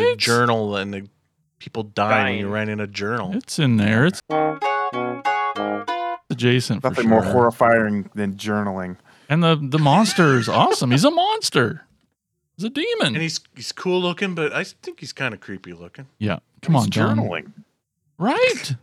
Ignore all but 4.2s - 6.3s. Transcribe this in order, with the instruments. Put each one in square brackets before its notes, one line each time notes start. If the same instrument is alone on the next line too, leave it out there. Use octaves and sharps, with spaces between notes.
[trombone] D#3 [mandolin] C#4
[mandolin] G#4 C#5 F#5
[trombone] B2 [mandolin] C#4
[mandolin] G#4 C#5 F#5
[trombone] G#2 [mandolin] A#3
[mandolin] F4 B4